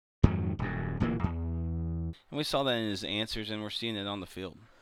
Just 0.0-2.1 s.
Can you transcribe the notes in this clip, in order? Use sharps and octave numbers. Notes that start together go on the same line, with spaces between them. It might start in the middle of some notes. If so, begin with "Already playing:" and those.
F2 G#2 D#3 F#3
D#1 F#2
D1 A#2 E3 A#3
E2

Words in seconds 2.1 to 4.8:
and we saw that in his answers, and we're seeing it on the field.